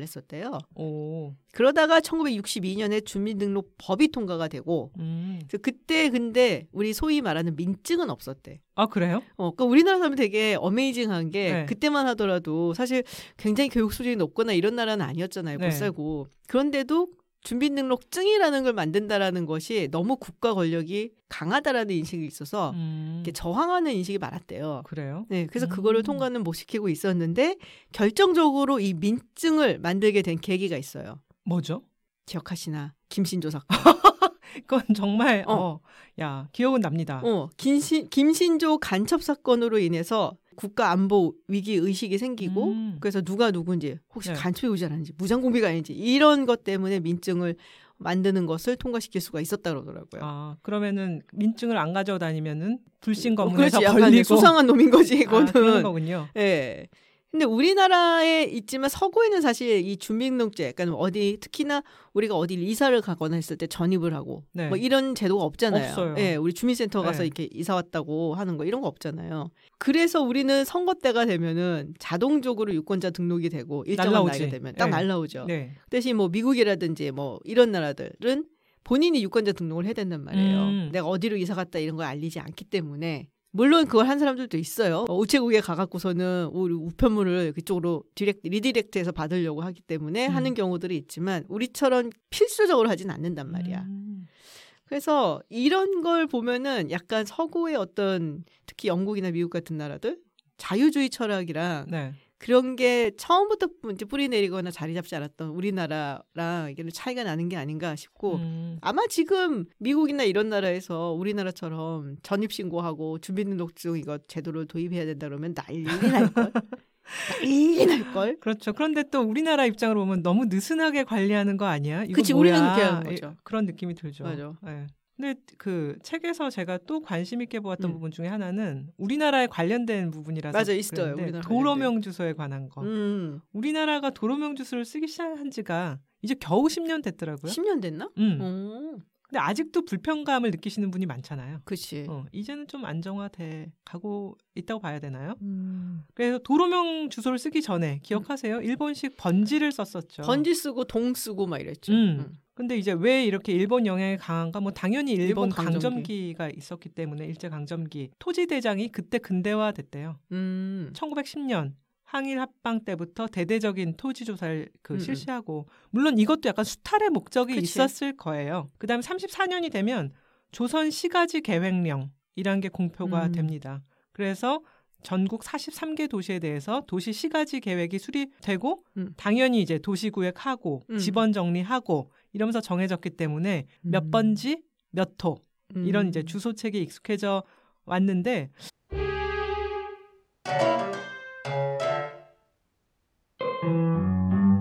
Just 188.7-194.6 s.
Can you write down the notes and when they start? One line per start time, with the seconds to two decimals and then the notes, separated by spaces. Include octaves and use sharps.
188.92 C#2 G4 G#4
190.45 D3 F#3 F#4
190.59 A#3 E4 F4 C#5
190.79 G3
190.93 C5
191.45 C#3
191.80 D3 F3 E5
193.41 C5
193.62 E3
193.94 F#2
194.31 G2